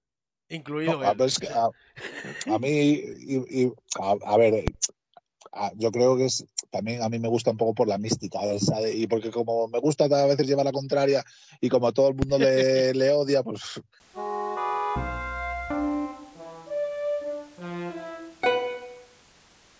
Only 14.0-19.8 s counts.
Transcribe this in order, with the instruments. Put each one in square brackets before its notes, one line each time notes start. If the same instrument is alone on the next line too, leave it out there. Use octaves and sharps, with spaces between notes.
[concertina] G#3 [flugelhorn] F#4
[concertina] G#4 B4 D5
[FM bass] B1 [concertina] C5 [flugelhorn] F5
[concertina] C4 [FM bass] D4
[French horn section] E3
D5
D4
F3
E4
[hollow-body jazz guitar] B4 F#5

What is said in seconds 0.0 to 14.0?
Incluido No, a, él. ver, es que a, a mí, y, y- a, a ver, a- yo creo que es también a mí me gusta un poco por la mística, ¿sabes? y porque como me gusta a veces llevar la contraria y como todo el mundo le, le odia, pues,